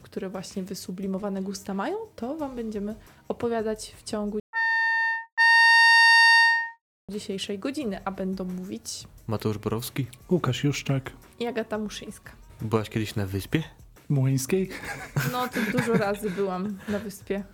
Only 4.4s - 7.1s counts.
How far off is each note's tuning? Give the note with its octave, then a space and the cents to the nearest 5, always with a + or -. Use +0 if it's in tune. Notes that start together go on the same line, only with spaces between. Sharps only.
A#5 -45
A#5 -25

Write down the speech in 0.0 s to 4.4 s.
które właśnie wysublimowane gusta mają, to wam będziemy opowiadać w ciągu